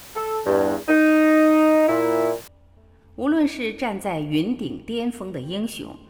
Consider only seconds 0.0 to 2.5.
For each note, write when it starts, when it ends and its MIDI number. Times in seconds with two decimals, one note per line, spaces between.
0.16 0.40 69
0.46 0.75 40
0.46 0.75 43
0.89 1.83 63
1.88 2.32 46
1.88 2.32 64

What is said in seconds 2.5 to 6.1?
无论是站在云顶巅峰的英雄，